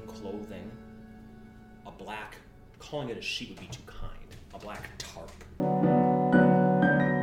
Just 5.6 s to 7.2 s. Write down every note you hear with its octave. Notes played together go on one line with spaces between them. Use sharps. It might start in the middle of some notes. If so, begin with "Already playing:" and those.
Already playing: D3 F#3 B3 D4
D3 F#3 B3 D4
D3 F#3 B3 D4 F#6
D3 F#3 B3 D4 G6
A#6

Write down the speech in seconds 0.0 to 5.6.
clothing, a black, calling it a sheet would be too kind, a black tarp,